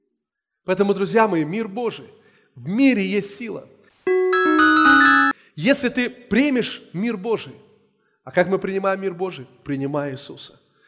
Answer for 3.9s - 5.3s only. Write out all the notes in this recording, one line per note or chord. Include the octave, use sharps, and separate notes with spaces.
F#4
E6 G#6
D#4
D#6 F#6
E6
C#4 D#6 F#6
A6
E6 G#6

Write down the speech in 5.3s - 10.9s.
Если ты примешь мир Божий, а как мы принимаем мир Божий? Принимая Иисуса.